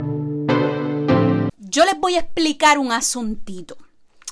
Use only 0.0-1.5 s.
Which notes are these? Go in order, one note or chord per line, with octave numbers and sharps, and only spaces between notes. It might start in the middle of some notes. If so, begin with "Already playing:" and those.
Already playing: B2 D3 B3 A4
B2 B3 D4 A4 C5
A2 F3 C4 G4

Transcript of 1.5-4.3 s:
Yo les voy a explicar un asuntito.